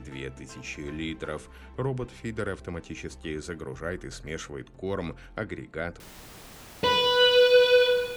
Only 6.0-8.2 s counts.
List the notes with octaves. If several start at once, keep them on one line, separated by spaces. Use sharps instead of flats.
B4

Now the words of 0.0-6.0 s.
2000 литров. Робот Фидер автоматически загружает и смешивает корм. Агрегат